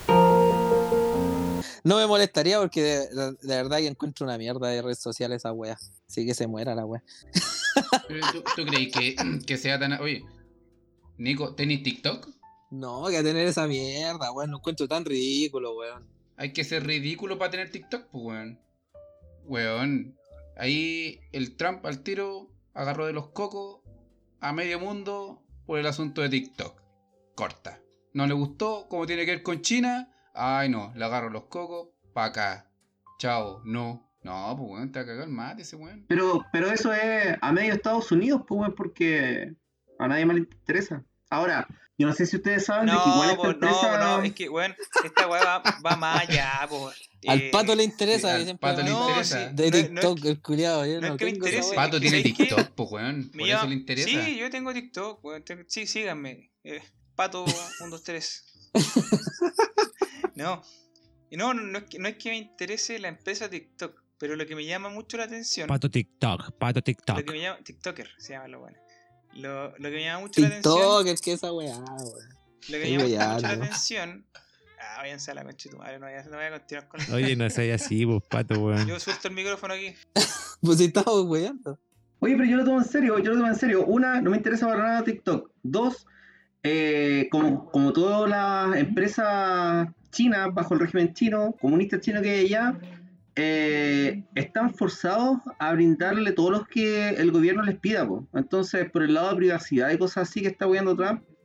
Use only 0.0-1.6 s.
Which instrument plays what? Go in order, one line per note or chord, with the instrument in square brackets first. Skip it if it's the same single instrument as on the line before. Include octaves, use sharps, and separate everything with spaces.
[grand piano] F3 [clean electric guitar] A#4
[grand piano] A#3
A#3
A#3
A#3
F2
F2